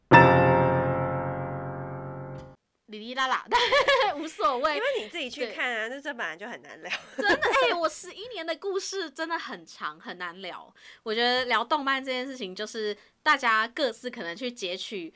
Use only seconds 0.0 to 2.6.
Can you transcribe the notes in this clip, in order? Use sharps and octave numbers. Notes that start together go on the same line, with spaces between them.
F#1 C3 F3 A#5 A6 E7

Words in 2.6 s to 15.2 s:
哩哩啦啦，但无所谓因。为你自己去看啊，这这本来就很难聊。真的，哎、我十一年的故事真的很长，很难聊。我觉得聊动漫这件事情，就是大家各自可能去截取